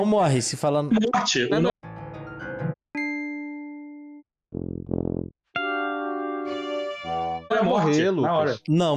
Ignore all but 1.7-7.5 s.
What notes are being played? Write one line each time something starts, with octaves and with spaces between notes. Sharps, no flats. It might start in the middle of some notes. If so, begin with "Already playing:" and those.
A1 C#4 A5
D2 A3
C#2 D#4 D#5
F6
C2 B3 C#4 C5 F#6 G6
B2 D3 E3 F3 G#3
D4 C7
F1
F1
D4 F#4 G4 F5
D5
E2 F#5